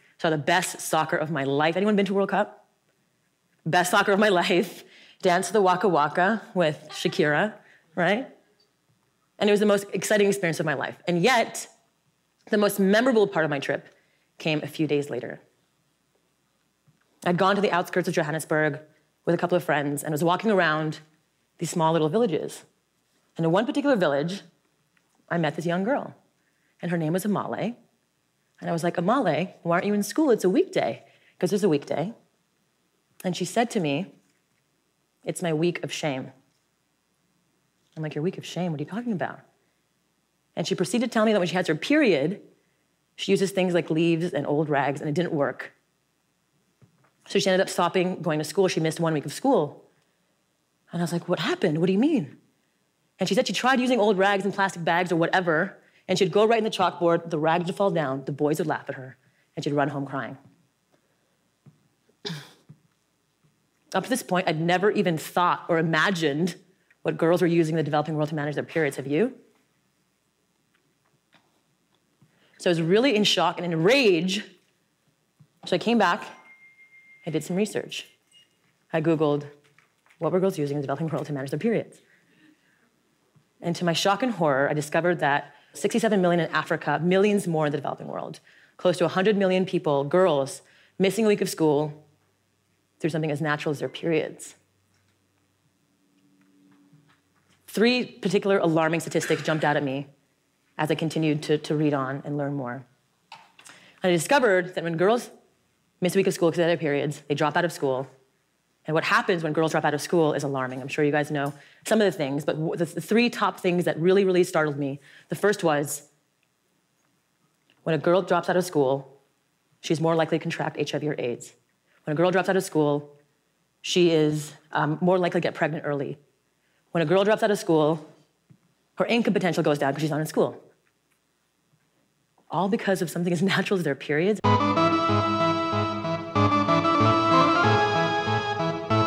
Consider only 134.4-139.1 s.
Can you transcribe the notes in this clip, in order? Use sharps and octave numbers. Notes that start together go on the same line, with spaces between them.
G#2 B3
D4
E3 E4
E4
G#2
E3
G#2
E3
G#2 D4
D4
E3 D4
E4
D4
A2
E4
E3 C4
D4
E4
F4
A2 G#4
E3
A2
E3
A2 E4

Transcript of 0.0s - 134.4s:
So the best soccer of my life. Anyone been to World Cup? Best soccer of my life. Dance the Waka Waka with Shakira, right? And it was the most exciting experience of my life. And yet, the most memorable part of my trip came a few days later. I'd gone to the outskirts of Johannesburg with a couple of friends and was walking around these small little villages. And in one particular village, I met this young girl, and her name was Amale. And I was like, Amale, why aren't you in school? It's a weekday. Because it's a weekday. And she said to me, It's my week of shame. I'm like, Your week of shame? What are you talking about? And she proceeded to tell me that when she has her period, she uses things like leaves and old rags, and it didn't work. So she ended up stopping going to school. She missed one week of school. And I was like, What happened? What do you mean? And she said she tried using old rags and plastic bags or whatever, and she'd go right in the chalkboard, the rags would fall down, the boys would laugh at her, and she'd run home crying. Up to this point, I'd never even thought or imagined what girls were using in the developing world to manage their periods. Have you? So I was really in shock and in rage. So I came back, I did some research. I Googled what were girls using in the developing world to manage their periods. And to my shock and horror, I discovered that 67 million in Africa, millions more in the developing world, close to 100 million people, girls, missing a week of school through something as natural as their periods. Three particular alarming statistics jumped out at me as I continued to, to read on and learn more. I discovered that when girls miss a week of school because of their periods, they drop out of school, and what happens when girls drop out of school is alarming. I'm sure you guys know some of the things, but the, the three top things that really, really startled me the first was when a girl drops out of school, she's more likely to contract HIV or AIDS. When a girl drops out of school, she is um, more likely to get pregnant early. When a girl drops out of school, her income potential goes down because she's not in school. All because of something as natural as their periods.